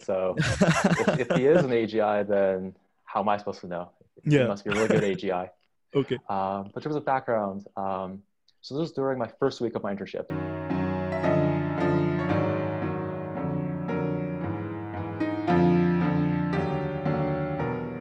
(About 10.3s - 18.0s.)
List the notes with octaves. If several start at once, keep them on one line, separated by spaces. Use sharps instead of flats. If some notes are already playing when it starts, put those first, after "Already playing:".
Already playing: F#2 D#3 F#3
F#2 D#3 F#3
E5
F#2 D3 F3 D#5
F#2 D3 F3
C#5
G#2 D#3 F#3 D5
G#2 D#3 F#3
F2 D3 F#3
F2 D3 F#3 A#4
G#2 E3
G#2 E3
D#4
F2 D3 F3 F4
F2 D3 F3
D#2 D3 F#3 G4
D#2 D3 F#3
E2 B2 F#3 A#4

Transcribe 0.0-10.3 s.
So if, if, he is an AGI, then how am I supposed to know? Yeah. He must be a really good AGI. okay. Um, but in terms of background, um, so this was during my first week of my internship.